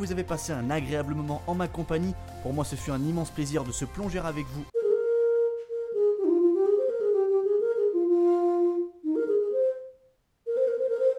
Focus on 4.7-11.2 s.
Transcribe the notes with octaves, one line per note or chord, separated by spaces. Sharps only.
A#4
G#4
A#4
A#4
G#4
G4
D#4
F4
F4
G4
G#4
C5
A#4
G#4
G4
G4
G#4
A#4
G#4
F4
F4
D#4
A#4
G#4
G#4
C5
A#4
C5
A#4
C5
A#4
C5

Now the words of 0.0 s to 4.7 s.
vous avez passé un agréable moment en ma compagnie. Pour moi ce fut un immense plaisir de se plonger avec vous